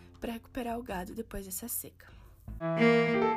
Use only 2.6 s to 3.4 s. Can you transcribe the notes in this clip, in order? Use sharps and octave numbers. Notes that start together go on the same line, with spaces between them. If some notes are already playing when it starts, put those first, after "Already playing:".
Already playing: E3 E4
A#3
G4
A4